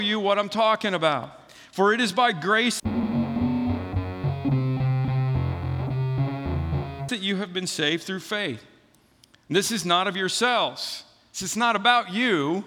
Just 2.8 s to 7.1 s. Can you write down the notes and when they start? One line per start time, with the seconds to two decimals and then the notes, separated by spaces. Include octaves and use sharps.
2.85 F#2 A3
2.94 A#3
3.03 A3
3.13 C#3 A#3
3.36 A#3
3.41 F#2 B3
3.69 F#2
3.96 F#2
4.23 C#3
4.45 C#4
4.51 C3 C4
4.80 C3
5.07 C3
5.35 F2
5.62 C3
5.90 C3
6.18 C#3
6.45 E2
6.72 C#3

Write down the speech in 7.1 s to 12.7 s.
that you have been saved through faith. This is not of yourselves. This is not about you.